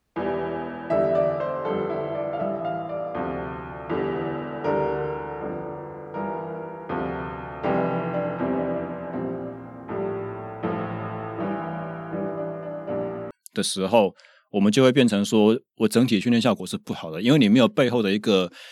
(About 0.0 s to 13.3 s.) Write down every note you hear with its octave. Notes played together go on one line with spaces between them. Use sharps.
E1 E2 E3 G3
E2 D3 G3 E5
D5
C5
G1 F2 D3 G3 A4
E4
D5
F5
A1 G2 E3 G3 E5
F5
D5
D2 C3 F3
E1 E2 D3 G3
D2 D3 G3 A#4
G1 F2 D3
G1 G2 E3 A#4
D2 C3 F3
F1 F2 C3 E3 G3 G4
D4
F1 E2 C3 E3 G3 C4
D4
D4
A#1 A#2 G3 C4
A#1 A2 G3
A1 A2 F3
A1 G2 E3
A1 G2 E3 G3 D4
D4
D4
A#1 A#2 G3 D4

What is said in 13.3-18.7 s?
的时候，我们就会变成说，我整体训练效果是不好的，因为你没有背后的一个